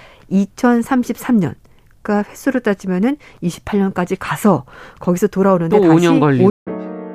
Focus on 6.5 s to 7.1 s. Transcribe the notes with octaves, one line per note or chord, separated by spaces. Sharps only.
F#3 A3 D#4
A#3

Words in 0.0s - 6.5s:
2033년 그러니까 횟수로 따지면은 28년까지 가서 거기서 돌아오는데 또 다시 5년, 걸리고.